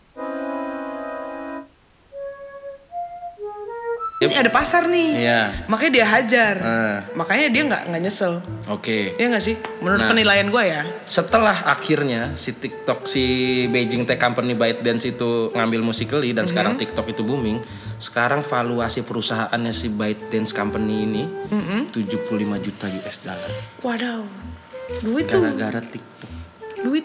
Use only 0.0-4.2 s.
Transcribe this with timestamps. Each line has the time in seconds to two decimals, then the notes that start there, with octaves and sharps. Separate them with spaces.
0.17 C4 C#4 E4 B4 C5 D#5
2.12 C#5
2.91 F5
3.38 G#4
3.66 A#4
3.98 E6